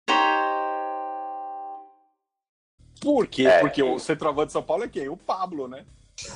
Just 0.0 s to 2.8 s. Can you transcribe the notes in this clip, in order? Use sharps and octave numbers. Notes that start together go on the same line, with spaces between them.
D#4 G4 C5 C#5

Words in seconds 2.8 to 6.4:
Por quê? É. Porque o centroavante de São Paulo é quem? O Pablo, né?